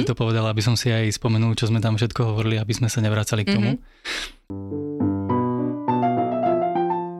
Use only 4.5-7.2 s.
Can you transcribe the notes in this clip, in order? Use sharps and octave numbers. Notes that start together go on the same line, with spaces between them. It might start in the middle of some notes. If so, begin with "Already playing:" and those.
Already playing: G2
D3
G2
B2 B5
D4
B2 A5
F5
B1 F5
E5
F5
F3 E5
F5
F3 G5
A5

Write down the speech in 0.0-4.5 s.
si to povedala, aby som si aj spomenul, čo sme tam všetko hovorili, aby sme sa nevracali k tomu. Mm-hmm.